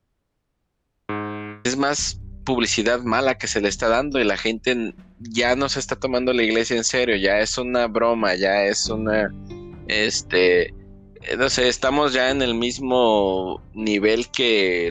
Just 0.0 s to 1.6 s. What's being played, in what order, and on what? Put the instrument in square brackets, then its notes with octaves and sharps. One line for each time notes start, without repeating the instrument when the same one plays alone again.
[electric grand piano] G#2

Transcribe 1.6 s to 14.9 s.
es más publicidad mala que se le está dando y la gente ya no se está tomando la iglesia en serio, ya es una broma, ya es una, este, no sé, estamos ya en el mismo nivel que